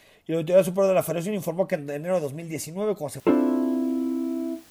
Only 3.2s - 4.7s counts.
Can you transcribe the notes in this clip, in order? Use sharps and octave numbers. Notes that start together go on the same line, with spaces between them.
C4 D4 E4 F4 A4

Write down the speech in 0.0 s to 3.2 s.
Y la Autoridad Superior de la Federación informó que en enero de 2019, cuando se